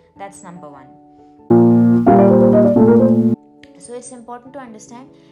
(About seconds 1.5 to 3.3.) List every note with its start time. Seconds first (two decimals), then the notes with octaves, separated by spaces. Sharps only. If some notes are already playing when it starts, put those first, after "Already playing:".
Already playing: A#2 F3 A#3
2.06 A#2 G3 A#3 F5
2.19 D5
2.30 C5
2.41 C5
2.53 D#5
2.65 D5
2.76 A#2 A4
2.79 A3
2.87 A#4
3.00 C5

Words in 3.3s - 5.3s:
So it's important to understand,